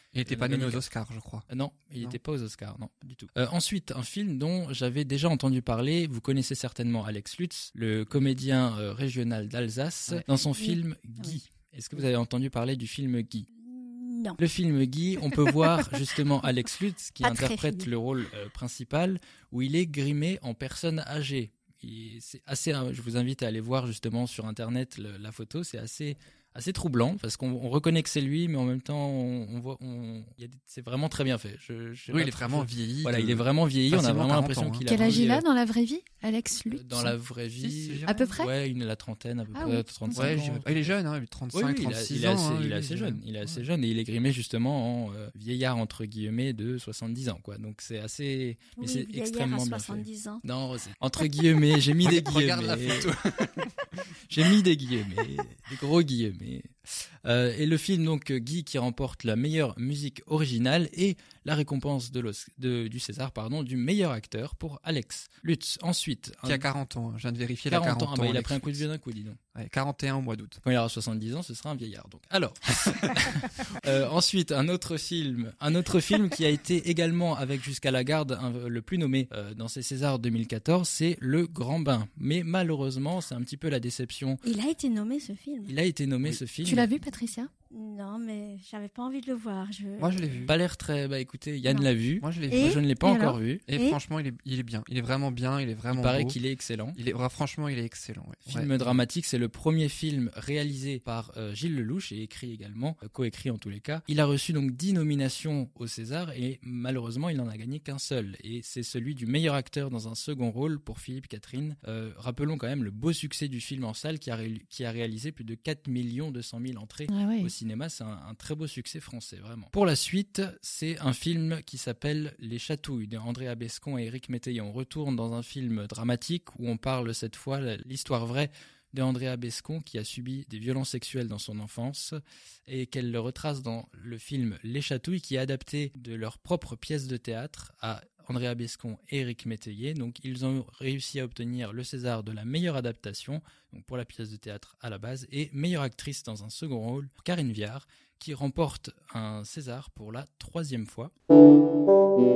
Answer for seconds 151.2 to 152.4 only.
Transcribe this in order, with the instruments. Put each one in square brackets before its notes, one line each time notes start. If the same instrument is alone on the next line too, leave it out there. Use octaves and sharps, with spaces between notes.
[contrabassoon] D3 [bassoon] E3
[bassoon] G3
[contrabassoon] B2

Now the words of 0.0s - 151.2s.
Il était Il pas nommé aux. Oscars, je crois. Non, il n'était pas aux Oscars, non, du tout. Euh, ensuite, un film dont j'avais déjà entendu parler, vous connaissez certainement Alex Lutz, le comédien euh, régional d'Alsace, Ouais. dans son Oui. film Guy. Est-ce que vous avez entendu parler du film Guy? Non. Le film Guy, on peut voir justement Alex Lutz qui Pas interprète le rôle euh, principal où il est grimé en personne âgée. C'est assez, euh, je vous invite à aller voir justement sur internet le- la photo. C'est assez, assez troublant parce qu'on on reconnaît que c'est lui, mais en même temps, on, on voit, on, il y a des- c'est vraiment très bien fait. Je, je Oui, il est vraiment vieilli. Voilà, il est vraiment vieilli. On a vraiment 40 l'impression hein. qu'il a. Quel âge il a euh, dans la vraie vie, Alex Lutz Dans la vraie vie. À peu près Ouais, une la trentaine à peu Ah près, oui. 35 Ouais, ans. je- ah, il est jeune, hein, il est 35, Oui, oui, il, a- 36 il est ans. assez, hein, il est assez jeune. Il est assez jeune et il est grimé justement en euh, vieillard entre guillemets de 70 ans, quoi. Donc c'est assez, mais Oui, c'est extrêmement bien fait. 70 ans. Non, c'est- entre guillemets, j'ai mis des guillemets. J'ai mis des guillemets, des gros guillemets. Euh, et le film donc Guy qui remporte la meilleure musique originale et la récompense de, l'Os- de- du César pardon du meilleur acteur pour Alex Lutz. Ensuite, Qui un- a 40 ans. Je viens de vérifier 40 la ans, 40 ah bah, il a pris un coup de vieux d'un coup, dis donc. Ouais, 41 au mois d'août. Quand il aura 70 ans, ce sera un vieillard. Donc, alors. Euh, ensuite, un autre film, un autre film qui a été également avec jusqu'à la garde un- le plus nommé euh, dans ces Césars 2014, c'est Le Grand Bain. Mais malheureusement, c'est un petit peu la déception. Il a été nommé ce film. Il a été nommé Oui. ce film. Tu l'as vu, Patricia? Non, mais j'avais pas envie de le voir. Je... Moi, je l'ai vu. Pas l'air très. Bah écoutez, Yann l'a vu. Moi, je l'ai vu. Moi, je ne l'ai pas Et encore vu. Et, Et franchement, il est, il est bien. Il est vraiment bien. Il est vraiment Il paraît qu'il est excellent. Il est, ouais, franchement, il est excellent. ouais. Film Ouais. dramatique, c'est le premier film réalisé par euh, Gilles Lelouch et écrit également, euh, coécrit en tous les cas. Il a reçu donc 10 nominations au César et malheureusement il n'en a gagné qu'un seul. Et c'est celui du meilleur acteur dans un second rôle pour Philippe Catherine. Euh, rappelons quand même le beau succès du film en salle qui a, ré- qui a réalisé plus de 4 millions 200 000 entrées Ah au cinéma, c'est un, un très beau succès français, vraiment. Pour la suite, c'est un film qui s'appelle Les Chatouilles de André Abescon et Éric Métayer. On retourne dans un film dramatique où on parle cette fois l'histoire vraie de Andrea Bescon qui a subi des violences sexuelles dans son enfance et qu'elle le retrace dans le film Les Chatouilles qui est adapté de leur propre pièce de théâtre à Andrea Bescon et Éric Métayer. Donc ils ont réussi à obtenir le César de la meilleure adaptation donc pour la pièce de théâtre à la base et meilleure actrice dans un second rôle Karine Viard qui remporte un César pour la troisième fois.